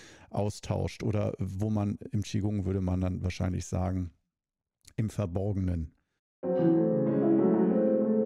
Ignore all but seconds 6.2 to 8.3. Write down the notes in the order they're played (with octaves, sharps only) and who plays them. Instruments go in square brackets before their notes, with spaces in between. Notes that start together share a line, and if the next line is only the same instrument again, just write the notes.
[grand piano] F#3 [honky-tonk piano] C4
[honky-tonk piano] E3
A3
C#3
[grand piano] G#3 [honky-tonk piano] C#4
[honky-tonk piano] E4
[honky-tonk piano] F#3 [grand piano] A3
[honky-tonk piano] F#3
C4
C4
A3